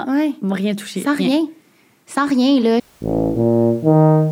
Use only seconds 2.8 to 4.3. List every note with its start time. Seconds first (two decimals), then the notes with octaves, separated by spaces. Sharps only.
3.02 A1
3.36 A#2
3.84 D#3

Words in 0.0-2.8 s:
Sans Ouais. rien toucher. Sans rien. Sans rien, là.